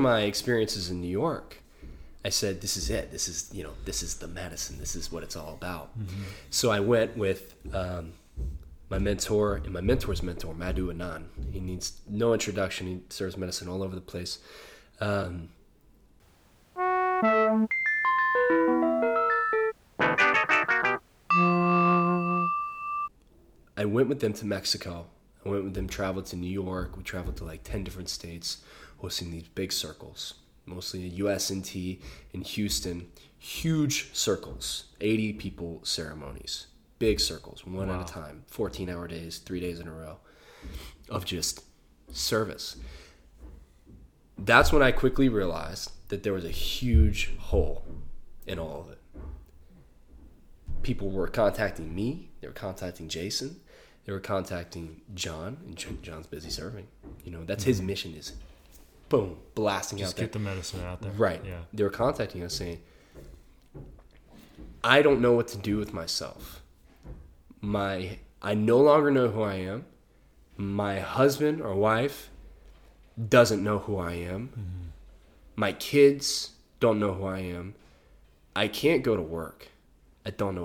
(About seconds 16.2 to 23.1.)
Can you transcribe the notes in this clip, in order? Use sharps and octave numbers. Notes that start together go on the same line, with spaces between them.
F#4
A3 E5
C7
A6
C6
A6
B4
E4
B3
E5
A#4
E6
A6
A4
D2 B2 E3 A3
B3 D4 G4 B4 D5
A4 C#5 D#5
D#4 F#4 A4 D5 E5
A#3 F#4
B2 G4
F3 D6